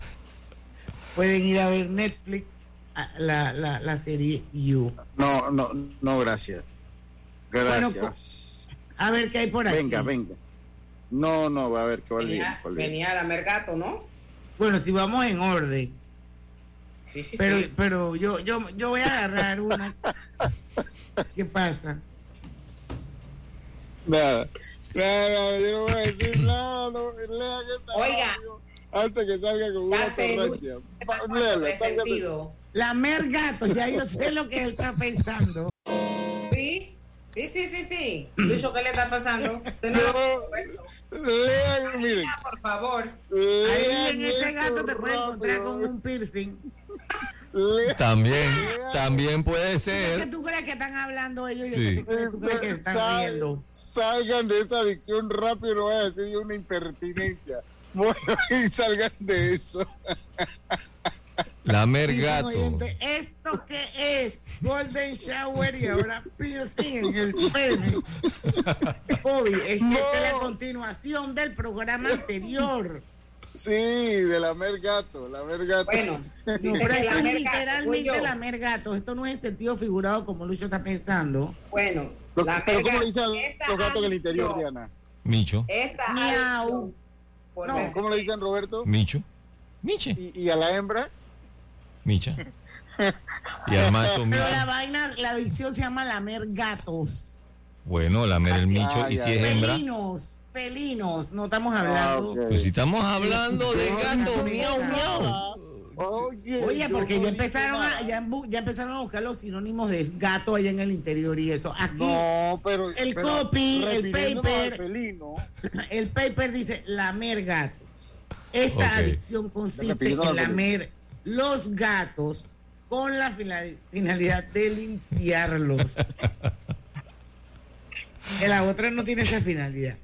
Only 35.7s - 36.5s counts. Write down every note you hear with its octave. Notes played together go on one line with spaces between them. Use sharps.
C#2 A2 F3 D#4 C5